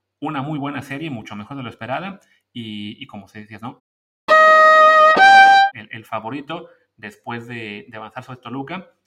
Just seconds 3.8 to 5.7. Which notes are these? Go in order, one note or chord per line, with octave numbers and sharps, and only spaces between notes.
D#5
G5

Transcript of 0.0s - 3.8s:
una muy buena serie, mucho mejor de lo esperada y, como se decía, ¿no?